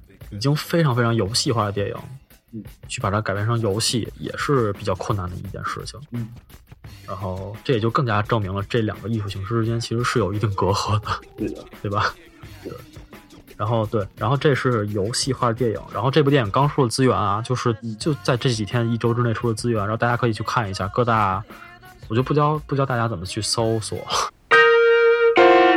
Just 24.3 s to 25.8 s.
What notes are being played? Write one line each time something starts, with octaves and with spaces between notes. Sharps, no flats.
A#4 D#6 G6 A#6
E4 F4 A#4 C5 F#5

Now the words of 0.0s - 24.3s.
已经非常非常游戏化的电影，嗯，去把它改编成游戏也是比较困难的一件事情。嗯，然后这也就更加证明了这两个艺术形式之间其实是有一定隔阂的。对的，对吧？对。然后对，然后这是游戏化的电影，然后这部电影刚出的资源啊，就是就在这几天一周之内出的资源，然后大家可以去看一下各大，我就不教不教大家怎么去搜索，